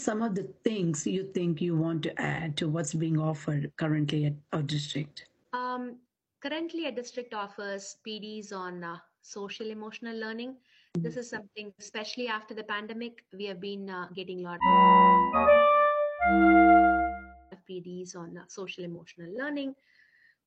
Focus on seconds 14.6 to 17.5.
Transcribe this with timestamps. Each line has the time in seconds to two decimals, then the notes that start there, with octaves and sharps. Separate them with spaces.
14.62 C#2 F#3 C4 A#5 B5
15.33 D#2 A#3 C#5 D#5 D#6
15.46 D5
16.22 C2 F5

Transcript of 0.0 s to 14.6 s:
some of the things you think you want to add to what's being offered currently at our district? Um, currently, a district offers PDs on uh, social emotional learning. This is something, especially after the pandemic, we have been uh, getting a lot